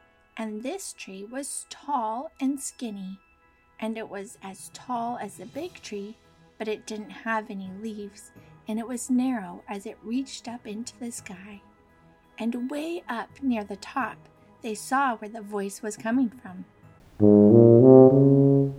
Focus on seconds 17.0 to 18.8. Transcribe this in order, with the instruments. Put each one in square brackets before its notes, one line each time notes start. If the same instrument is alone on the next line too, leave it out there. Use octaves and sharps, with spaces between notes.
[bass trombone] G#2
A#2
C3
C#3